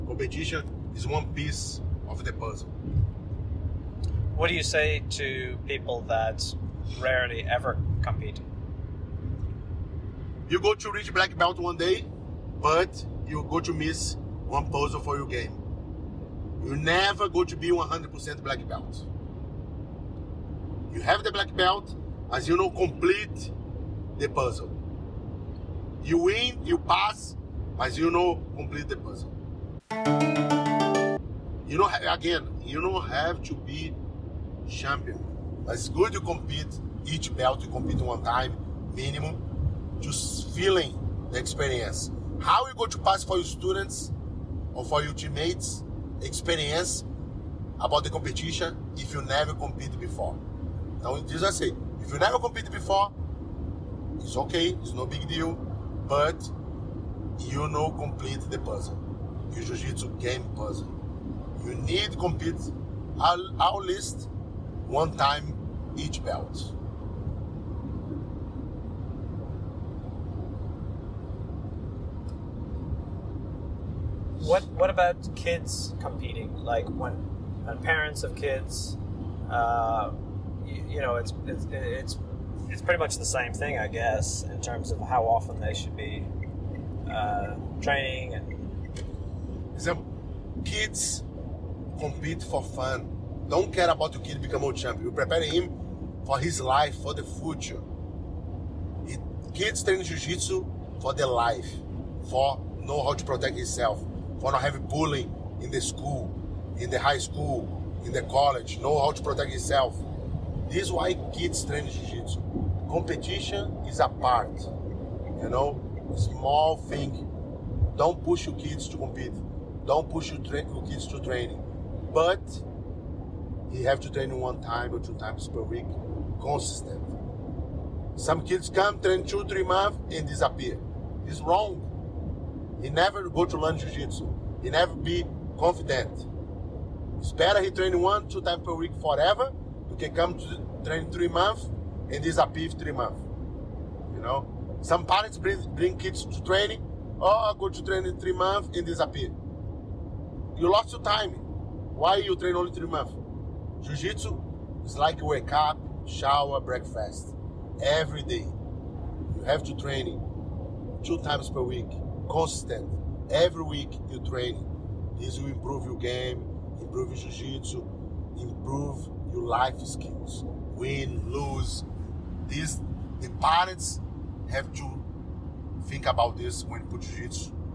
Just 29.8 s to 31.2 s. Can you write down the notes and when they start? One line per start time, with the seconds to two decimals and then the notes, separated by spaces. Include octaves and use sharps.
29.91 A3
30.05 D3
30.20 D#4
30.36 D3
30.50 D4
30.66 A3
30.80 G4
30.95 D5